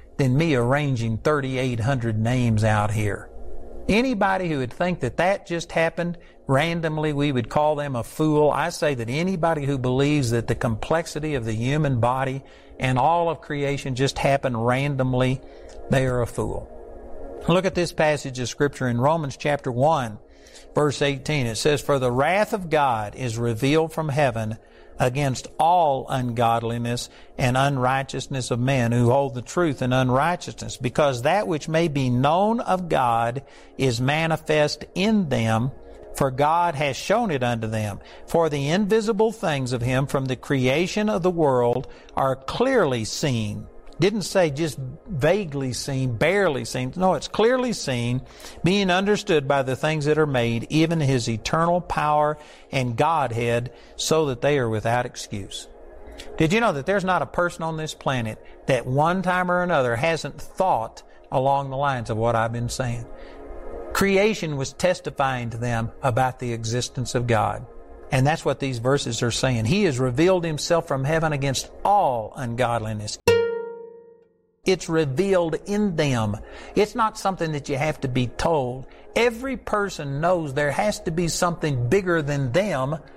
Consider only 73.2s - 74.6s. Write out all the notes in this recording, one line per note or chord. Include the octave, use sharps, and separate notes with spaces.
A#4